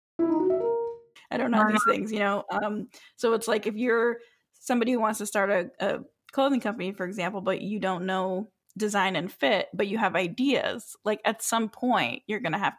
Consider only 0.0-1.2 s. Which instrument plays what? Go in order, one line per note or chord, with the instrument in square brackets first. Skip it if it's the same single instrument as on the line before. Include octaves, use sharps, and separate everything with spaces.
[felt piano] E4
D#4
F#4
E5
A#4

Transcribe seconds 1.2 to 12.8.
I don't know these things, you know. Um, so it's like if you're somebody who wants to start a, a clothing company, for example, but you don't know design and fit, but you have ideas, like at some point you're going to have